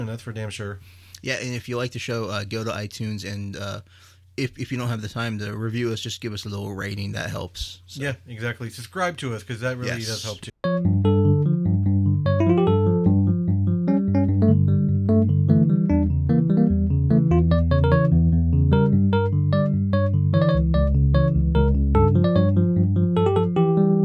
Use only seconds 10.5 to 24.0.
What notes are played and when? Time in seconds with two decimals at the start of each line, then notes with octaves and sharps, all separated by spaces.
10.64 F3 C#5
10.85 G2
11.05 G2 A4
11.25 D3
11.46 F3
11.65 G2
11.86 G2
12.06 D3
12.26 G2 C#5
12.40 E4
12.46 F3 F4
12.58 G4
12.67 G2 A4
12.87 F3
13.06 G2
13.27 F3
13.47 G2
13.67 F3
13.88 G3 C#4
14.08 G2
14.15 C#4
14.28 G2
14.42 A3
14.48 D3
14.68 G3
14.88 G2
15.09 G2 A3
15.29 D3
15.49 E3 A3
15.70 G3
15.90 E2 D4
16.10 C#3
16.29 E3 A#3
16.50 G3
16.57 A#3
16.70 E2
16.90 C#3
17.11 E3 A3
17.31 E2 F4
17.51 E2 D5
17.71 C#3 C#5
17.84 A#4
17.92 E3 C#5
18.12 E2
18.32 E2
18.53 C#3
18.72 G3 A#4
18.93 G2
19.12 G2 A#4
19.33 D3
19.53 G3 D5
19.73 G2
19.93 G2 C#5
20.14 D3
20.33 E3 C#5
20.42 D5
20.49 C#5
20.55 C#2
20.74 C#2 D5
20.94 C#3
21.14 E3 C#5
21.35 C#2
21.55 C#2 A#4
21.75 C#3
21.95 G2 A4
22.15 F3
22.24 D5
22.36 G2 C#5
22.56 F3
22.76 G2
22.96 F3
23.17 G2 A4
23.26 G4
23.36 F3 A4
23.56 E3 G4
23.77 G3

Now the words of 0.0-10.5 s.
That's for damn sure. yeah. And if you like the show, uh, go to iTunes and. Uh, if, if you don't have the time to review us, just give us a little rating. That helps. So, Yeah, exactly. Subscribe to us because that really yes, does help too.